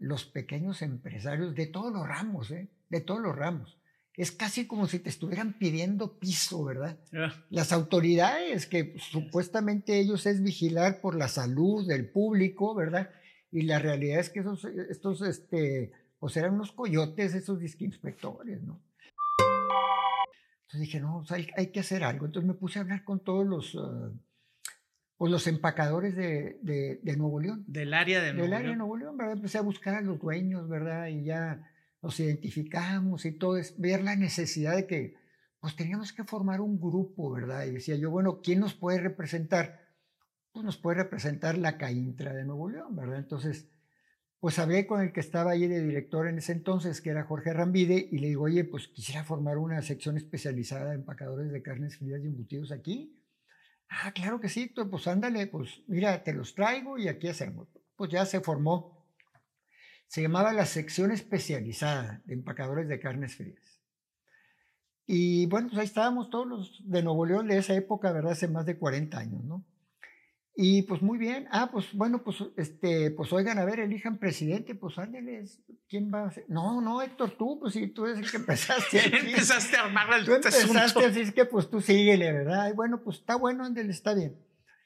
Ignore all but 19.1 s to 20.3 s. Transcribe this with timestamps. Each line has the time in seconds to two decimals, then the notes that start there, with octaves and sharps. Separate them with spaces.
19.19 D6
19.39 C5
19.70 G5 B5 C#6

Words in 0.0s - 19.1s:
los pequeños empresarios de todos los ramos, eh? de todos los ramos? Es casi como si te estuvieran pidiendo piso, ¿verdad? Las autoridades, que supuestamente ellos es vigilar por la salud del público, ¿verdad? Y la realidad es que esos, estos, este, pues eran unos coyotes, esos inspectores, ¿no?